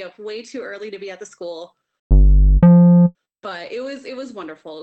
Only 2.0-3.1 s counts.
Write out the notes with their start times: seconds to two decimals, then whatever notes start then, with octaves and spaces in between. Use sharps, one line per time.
2.11 G1
2.63 F3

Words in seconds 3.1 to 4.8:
But it was it was wonderful.